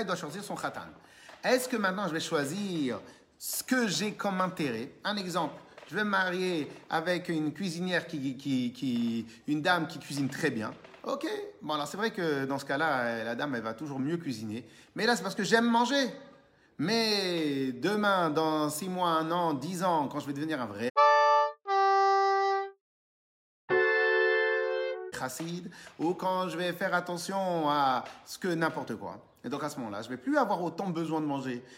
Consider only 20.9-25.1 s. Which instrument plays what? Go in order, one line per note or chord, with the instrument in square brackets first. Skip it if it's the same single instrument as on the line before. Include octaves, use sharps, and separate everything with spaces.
[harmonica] A4 D5
G4
[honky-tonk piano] F#4 [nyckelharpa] A4 [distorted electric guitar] C5 [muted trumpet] A5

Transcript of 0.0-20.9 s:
doit choisir son khatan. Est-ce que maintenant je vais choisir ce que j'ai comme intérêt? Un exemple, je vais me marier avec une cuisinière qui, qui, une dame qui cuisine très bien. Ok, bon alors c'est vrai que dans ce cas-là, la dame elle va toujours mieux cuisiner. Mais là c'est parce que j'aime manger. Mais demain, dans six mois, un an, dix ans, quand je vais devenir un vrai